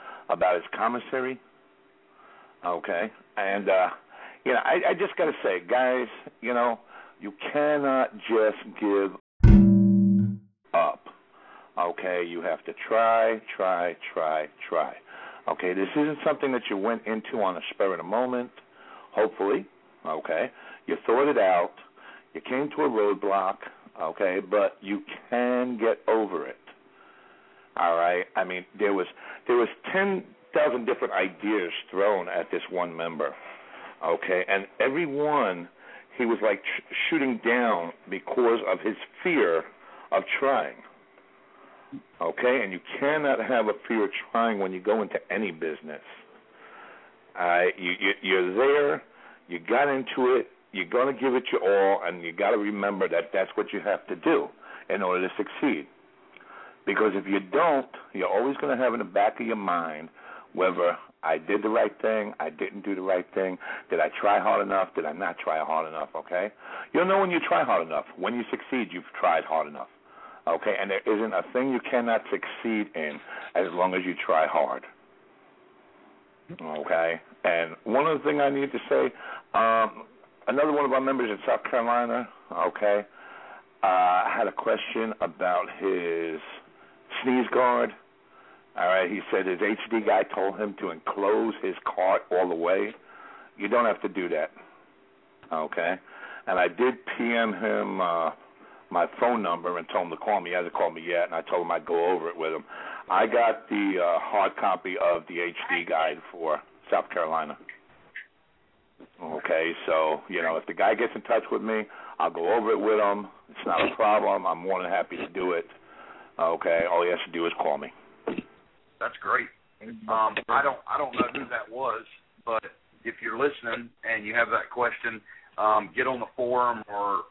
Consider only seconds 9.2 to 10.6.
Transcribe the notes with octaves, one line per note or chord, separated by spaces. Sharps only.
A2 G3